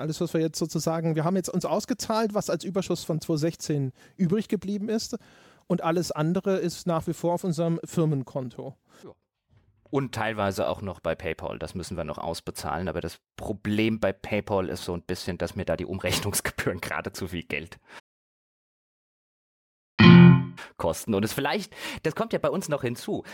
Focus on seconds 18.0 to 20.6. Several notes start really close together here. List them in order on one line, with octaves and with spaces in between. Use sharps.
A2 F3 C3 F2